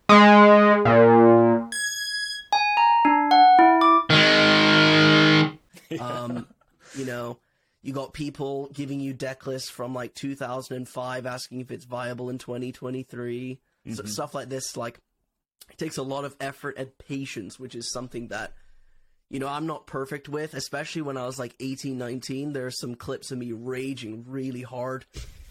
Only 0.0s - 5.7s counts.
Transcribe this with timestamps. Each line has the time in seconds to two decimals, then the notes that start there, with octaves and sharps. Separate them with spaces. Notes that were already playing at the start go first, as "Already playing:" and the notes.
0.09 G#3
0.85 A#2
1.72 G#6
2.53 G#5
2.77 A#5
3.05 D4
3.31 F#5
3.59 E4
3.81 D6
4.10 D#3 G#3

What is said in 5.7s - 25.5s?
yeah. um, you know, you got people giving you deck lists from like 2005 asking if it's viable in 2023. Mm-hmm. So stuff like this, like, it takes a lot of effort and patience, which is something that, you know, I'm not perfect with, especially when I was like 18, 19. There are some clips of me raging really hard.